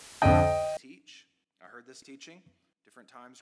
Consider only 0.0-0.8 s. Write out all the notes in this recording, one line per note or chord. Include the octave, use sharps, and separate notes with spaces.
F2 D3 D#5 G5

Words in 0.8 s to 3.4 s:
teach. I heard this teaching different times